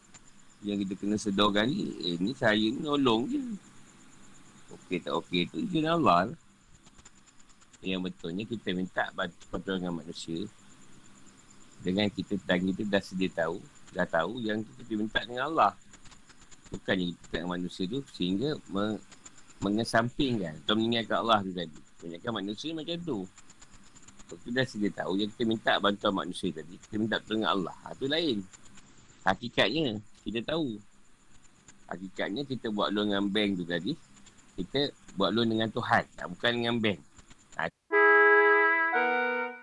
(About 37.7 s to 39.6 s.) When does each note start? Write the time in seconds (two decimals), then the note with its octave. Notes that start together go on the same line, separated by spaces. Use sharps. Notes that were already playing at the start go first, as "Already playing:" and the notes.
37.93 E4 G#4
38.93 B3 A#4 F#5